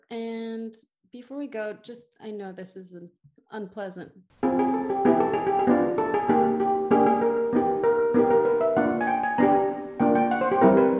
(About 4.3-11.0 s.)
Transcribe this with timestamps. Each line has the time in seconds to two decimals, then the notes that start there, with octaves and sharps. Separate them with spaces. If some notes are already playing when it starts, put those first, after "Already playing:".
4.43 C4 F4 G#4
4.59 G#4
4.74 A4
4.90 G4
5.05 B3 E4 G4 G#4
5.20 A4
5.34 G#4
5.47 G4
5.59 G#4
5.67 B3 D4 F4
5.98 A4
6.14 G#4
6.28 A#3 D#4 G4 G#4
6.60 G4
6.91 A#3 D4 G4 G#4
7.06 G#4
7.21 A#4
7.53 B3 D#4 G4
7.84 A#4
8.14 B3 D#4 G4 A#4
8.31 A#4
8.45 B4
8.61 E5
8.77 A#3 D4 F4 F#5
9.01 G#5
9.07 G5
9.23 G#5
9.38 B3 D4 G4 A#5
10.00 A#3 D4 F4 G5
10.15 G5
10.31 F#5
10.41 C5
10.52 G4
10.62 G3 C4 E4 A#4
10.77 B4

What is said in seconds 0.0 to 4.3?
And before we go, just I know this is an unpleasant